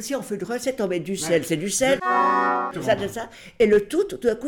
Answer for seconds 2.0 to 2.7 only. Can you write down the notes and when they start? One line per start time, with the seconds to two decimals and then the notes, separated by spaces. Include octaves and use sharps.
2.01 F#4
2.05 B3
2.09 G3
2.13 C#4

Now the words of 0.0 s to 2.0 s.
si on fait une recette, on met du sel, c'est du sel,